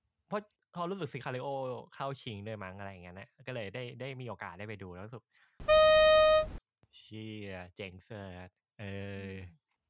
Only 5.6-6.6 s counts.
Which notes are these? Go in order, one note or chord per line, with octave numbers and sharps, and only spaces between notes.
D#5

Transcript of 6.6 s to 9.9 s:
เชี่ยเจ๋งเสิร์ชเอออ